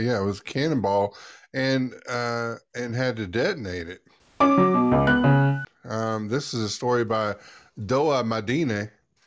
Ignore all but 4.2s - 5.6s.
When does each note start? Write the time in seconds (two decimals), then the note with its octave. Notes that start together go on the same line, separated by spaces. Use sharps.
4.40 C#4 D6
4.57 F#3
4.74 B2
4.92 C#2
5.07 B3 F#6
5.24 C#3